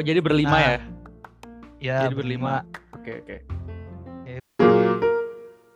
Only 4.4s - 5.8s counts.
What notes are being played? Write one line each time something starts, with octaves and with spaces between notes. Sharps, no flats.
A#2 F#3 A#3 G#4
A#4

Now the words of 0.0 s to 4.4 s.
jadi berlima nah, ya? Ya, jadi berlima. Oke oke. Ya,